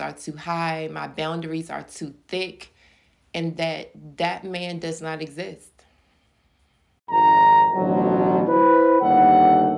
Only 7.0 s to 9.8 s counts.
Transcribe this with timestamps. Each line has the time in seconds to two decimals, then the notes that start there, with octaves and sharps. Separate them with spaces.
7.10 G#1 F2 A#5
7.75 A1 D2 B2 F3 F#3
8.47 E4 B4 C5
9.01 G1 D#2 G3 A4 F#5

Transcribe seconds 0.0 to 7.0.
are too high, my boundaries are too thick, and that that man does not exist.